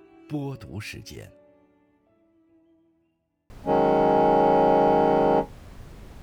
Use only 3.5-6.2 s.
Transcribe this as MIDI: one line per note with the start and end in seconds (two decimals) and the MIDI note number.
3.66 5.39 51
3.66 5.39 54
3.66 5.39 56
3.66 5.39 61